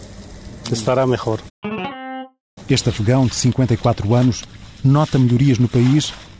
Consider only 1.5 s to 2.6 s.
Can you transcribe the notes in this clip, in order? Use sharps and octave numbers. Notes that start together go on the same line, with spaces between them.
G#3
A3
F#3
C#4
C4